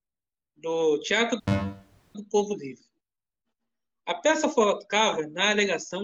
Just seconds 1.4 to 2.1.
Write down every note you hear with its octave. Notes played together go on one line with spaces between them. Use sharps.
G2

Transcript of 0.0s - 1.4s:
do Teatro